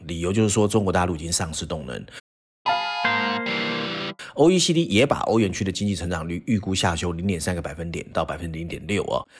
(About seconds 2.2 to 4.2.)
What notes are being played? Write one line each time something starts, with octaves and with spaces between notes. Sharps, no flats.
G#4 F5 A5 B5
G#2 A#3 C5
E3 G3